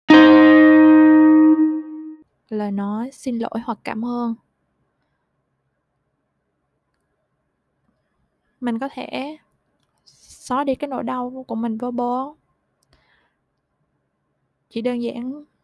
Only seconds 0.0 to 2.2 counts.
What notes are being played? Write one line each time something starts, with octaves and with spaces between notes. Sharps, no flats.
D#4 C5